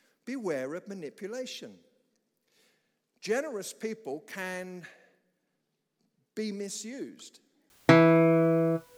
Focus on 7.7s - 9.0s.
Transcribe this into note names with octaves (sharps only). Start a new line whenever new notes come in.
E3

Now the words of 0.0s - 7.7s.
Beware of manipulation. Generous people can be misused,